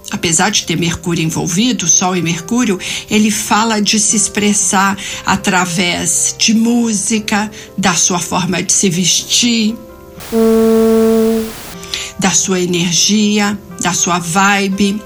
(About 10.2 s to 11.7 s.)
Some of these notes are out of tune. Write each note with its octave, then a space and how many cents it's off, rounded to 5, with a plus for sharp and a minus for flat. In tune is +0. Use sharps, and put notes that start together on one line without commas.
A3 +30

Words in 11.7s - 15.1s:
da sua energia, da sua vibe,